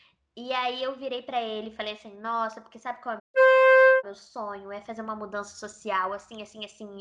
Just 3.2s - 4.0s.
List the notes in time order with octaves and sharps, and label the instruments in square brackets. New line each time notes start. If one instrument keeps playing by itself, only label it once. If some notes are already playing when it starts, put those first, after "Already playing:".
[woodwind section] C5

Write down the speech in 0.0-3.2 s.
e aí eu virei para ele e falei assim, nossa, porque sabe qual é o